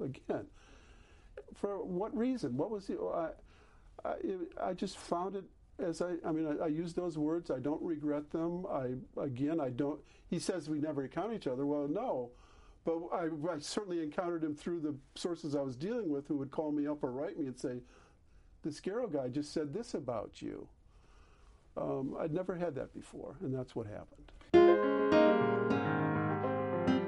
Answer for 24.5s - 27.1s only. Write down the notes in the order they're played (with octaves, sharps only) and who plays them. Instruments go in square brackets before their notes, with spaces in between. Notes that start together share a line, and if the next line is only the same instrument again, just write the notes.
[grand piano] G#3 [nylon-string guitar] F4
[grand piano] C5
C#4
G#3
[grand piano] A#3 [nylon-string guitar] D#4
[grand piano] G3
A#2
A#3
[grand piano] G#2 [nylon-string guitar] C#4
[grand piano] D#3
D#3
G#2
G4
C4
G4
F3
[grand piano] G3 [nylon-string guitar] C4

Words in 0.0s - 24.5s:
again for what reason? What was the? I, I, I just found it as I. I mean, I, I use those words. I don't regret them. I again, I don't. He says we never encounter each other. Well, no, but I, I certainly encountered him through the sources I was dealing with, who would call me up or write me and say, "This Garrow guy just said this about you." Um, I'd never had that before, and that's what happened.